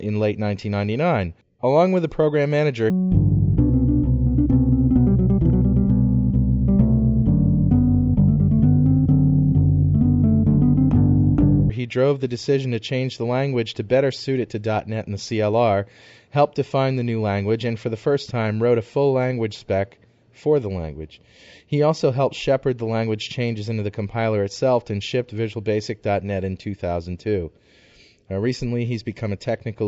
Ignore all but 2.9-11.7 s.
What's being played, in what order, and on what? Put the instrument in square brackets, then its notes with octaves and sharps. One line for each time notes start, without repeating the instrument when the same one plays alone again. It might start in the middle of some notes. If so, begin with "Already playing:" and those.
Already playing: [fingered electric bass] F#3
A1 G2 D3
C2 B2 D4
C4
D4
C2 B2
B3
D4
C2 B2 C4
C4
C4
C2 B2 B3
G3
F#3
G3
C2 B2 E3
F#3
G3
G3
C2 B2
C2 B2
G3
C2 B2 A3
G1 F#2 D3
G1 F#2 D3 B3
G1 F#2 D3 G3
A3
G3
A3
G1 F#2 D3 B3
C4
F#1 F#2 D3 C4
F#1 F#2 D3
A3
F#1 F#2 D3 B3
A3
F#1 F#2 D3 A3
B3
C4
A1 G2 D3 B3
A1 G2 D3 D4